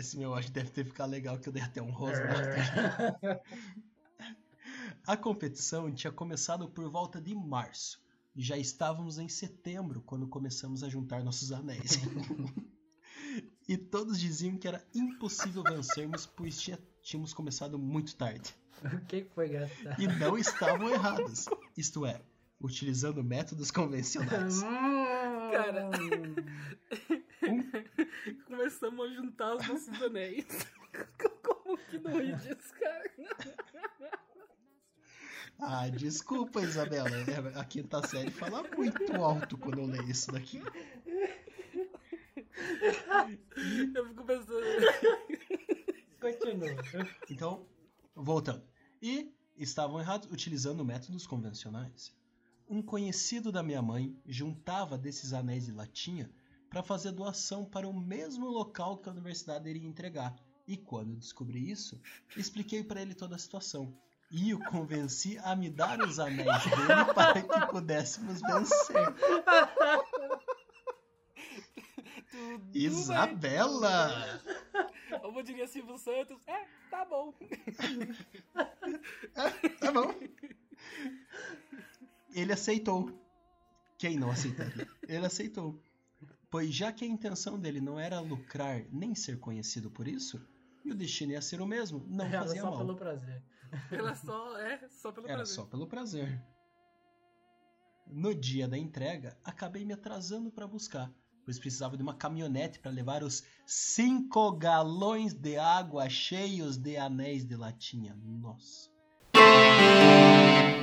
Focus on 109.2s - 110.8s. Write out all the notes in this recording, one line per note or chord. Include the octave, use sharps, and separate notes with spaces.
A3 C4 A4 C5 E5
G3
D3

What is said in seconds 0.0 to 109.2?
esse meu acho que deve ter ficado legal, que eu dei até um rosa. A competição tinha começado por volta de março. E já estávamos em setembro quando começamos a juntar nossos anéis. e todos diziam que era impossível vencermos, pois tinha- tínhamos começado muito tarde. o que foi gastar? E não estavam errados. Isto é, utilizando métodos convencionais. Cara. Começamos a juntar os nossos anéis. Como que não ri disso, cara? Ah, desculpa, Isabela. A quinta série fala muito alto quando eu leio isso daqui. Eu fico pensando. Continua. Então, voltando. E estavam errados utilizando métodos convencionais. Um conhecido da minha mãe juntava desses anéis de latinha para fazer doação para o mesmo local que a universidade iria entregar. E quando descobri isso, expliquei para ele toda a situação. E o convenci a me dar os anéis dele para que pudéssemos vencer. Tudo Isabela! bem. Como diria Silvio Santos, é, tá bom. Tá bom. Ele aceitou. Quem não aceitaria? Ele aceitou. Pois já que a intenção dele não era lucrar nem ser conhecido por isso, e o destino ia ser o mesmo, não Era fazia só mal. pelo prazer. Ela só é só pelo Era prazer. só pelo prazer. No dia da entrega, acabei me atrasando para buscar, pois precisava de uma caminhonete para levar os 5 galões de água cheios de anéis de latinha. Nossa.